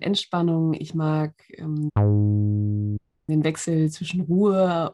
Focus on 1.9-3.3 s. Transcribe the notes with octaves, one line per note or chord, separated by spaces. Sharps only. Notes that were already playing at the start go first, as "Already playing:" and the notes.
G#2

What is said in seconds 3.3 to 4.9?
den Wechsel zwischen Ruhe